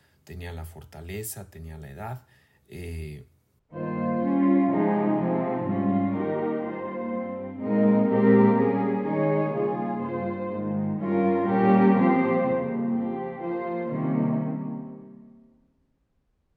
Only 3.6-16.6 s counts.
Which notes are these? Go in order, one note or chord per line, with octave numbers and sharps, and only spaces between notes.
G2 D#3 A#3 F4 C5
G3 C#4 F4
C3 F3 G#3 D#4 G#4
C3 F3 C4
G#2 G3 C#4 F4
D#3 A#3 D#4 G4 A#4
G2 G3 A#3 F4 C5
G2 G3 C4
A#2 G#3 C4 D#4 A#4
A#2 G#3 C4 G4 A#4
G3 C#4 G#4
D#3 G#3 D#4 G#4 C#5
C#3 G3 A#3 F4 G#4
G2 G3 A#3 F4 C5
G#2 D#3 G#3
G2 G3 C#4 F4 A#4
A#2 G3 C#4 G4 A#4
F3 C4 G4 C5
F2 C#3 G3 A#3
F3 C4 G4
F3 A#3 F4 C5
C3 D#3 G3 A#3 C#4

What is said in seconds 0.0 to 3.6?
tenía la fortaleza, tenía la edad, eh,